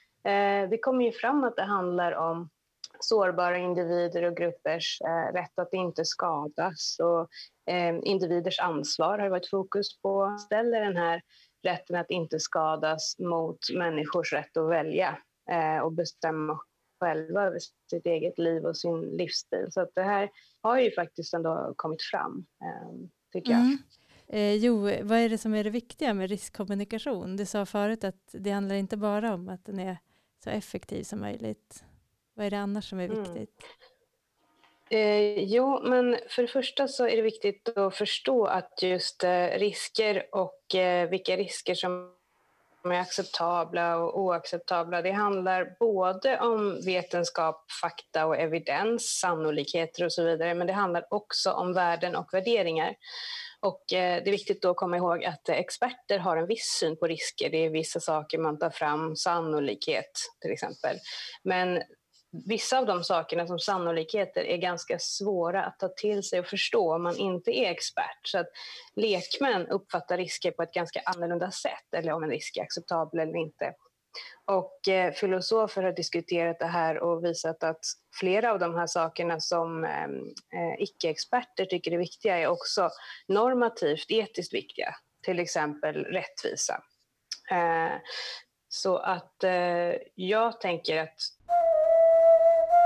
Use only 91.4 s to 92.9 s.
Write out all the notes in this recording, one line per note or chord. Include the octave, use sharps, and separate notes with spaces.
F5
E5
D#5
E5
F5